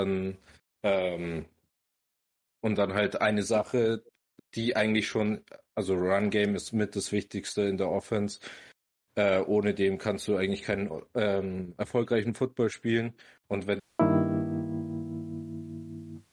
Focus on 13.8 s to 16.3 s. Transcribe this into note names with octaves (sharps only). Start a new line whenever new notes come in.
G2 D#3 A#3 E4